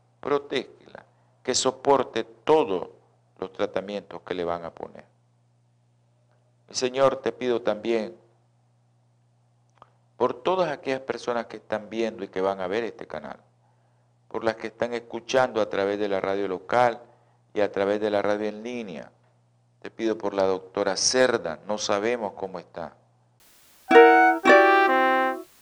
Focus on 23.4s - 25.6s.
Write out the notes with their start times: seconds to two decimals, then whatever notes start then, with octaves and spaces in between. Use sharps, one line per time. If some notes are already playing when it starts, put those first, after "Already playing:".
23.91 E4 A#4 F#5
24.45 E4 F#4 G4 D5
24.88 C4